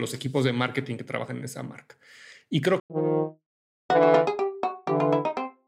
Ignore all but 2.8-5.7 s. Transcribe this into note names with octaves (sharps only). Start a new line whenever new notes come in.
D#3 F3
D3 E3 F#4
F#4
F4
G#4
G4
F#4
D3 E3 G4
F4
E4
D#4
C4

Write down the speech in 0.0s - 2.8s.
los equipos de marketing que trabajan en esa marca. Y creo